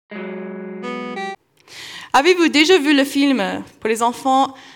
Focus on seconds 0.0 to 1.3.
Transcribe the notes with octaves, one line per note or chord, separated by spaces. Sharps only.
F#3 G#3
B3
G4